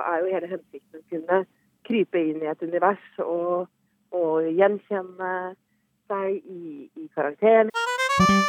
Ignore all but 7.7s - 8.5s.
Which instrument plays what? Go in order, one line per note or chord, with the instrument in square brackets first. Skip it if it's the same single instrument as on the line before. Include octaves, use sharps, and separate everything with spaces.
[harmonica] A#4
B4
C5
C#5
[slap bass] F#3 [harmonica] D5
[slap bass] G3